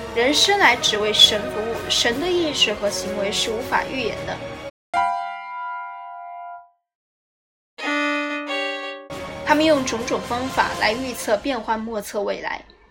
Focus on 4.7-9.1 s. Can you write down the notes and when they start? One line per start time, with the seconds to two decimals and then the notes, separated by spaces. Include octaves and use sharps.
4.94 F5 G5 B5
7.78 D4 D#5
8.47 G4 C#5